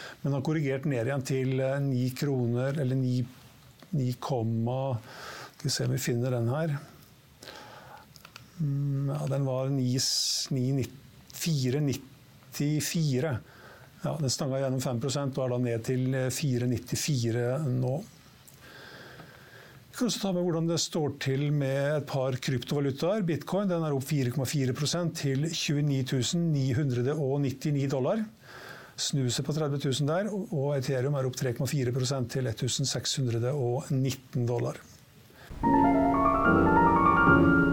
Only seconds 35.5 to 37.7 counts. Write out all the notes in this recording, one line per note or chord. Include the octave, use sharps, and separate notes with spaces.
C#3 F3 A#3 C#4 A#5
A5
F5
E5
F5
C#6
D6
E6
F2 E3 G3 A#3 C#4 F6
E6
A5
A#5
D6
C#6
D6
F6
E2 C#3 F3 C#4 F6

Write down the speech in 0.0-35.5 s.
men har korrigert ned igjen til 9 kroner, eller 9, 9, Skal vi se om vi finner den her. Mm, ja, den var 4,94. Ja, den stanga gjennom 5% og er da ned til 4,94 eh, nå. Vi kan også ta med hvordan det står til med et par kryptovalutaer. Bitcoin den er opp 4,4 til 29 999 dollar. Snuset på 30 000 der, og Ethereum er opp 3,4% til 1619 dollar.